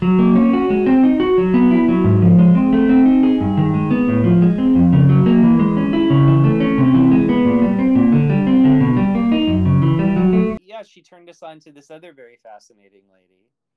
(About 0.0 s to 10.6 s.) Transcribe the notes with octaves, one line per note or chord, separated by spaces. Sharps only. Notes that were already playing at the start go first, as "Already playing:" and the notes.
F#3
A#3
C#4
F#4
G#3
C4
D#4
F#4
F#3
B3
E4
F#3
G#2
F3
G#3
C4
A3
C4
D#4
G#4
G2
D#3
G#3
B3
A2
F3
G#3
C4
F2
C#3
F#3
A#3
E3
G#3
C#4
E4
C#3
E3
A3
C#4
C3
E3
G#3
B3
A#2
G3
C4
A#2
D3
G3
C4
D3
B2
G3
A#3
D#4
F#2
C#3
E3
G3
F#3
A3